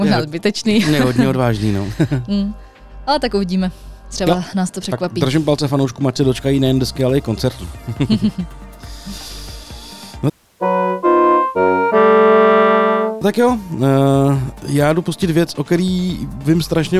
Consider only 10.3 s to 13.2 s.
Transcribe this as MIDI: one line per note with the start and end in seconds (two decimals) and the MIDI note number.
10.62 10.95 54
10.62 10.94 71
11.04 11.38 59
11.04 11.38 63
11.04 11.38 65
11.04 11.48 72
11.56 11.82 42
11.56 11.92 70
11.92 13.08 55
11.92 13.16 57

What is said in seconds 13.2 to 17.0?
tak jo, uh, já jdu pustit věc, o který vím strašně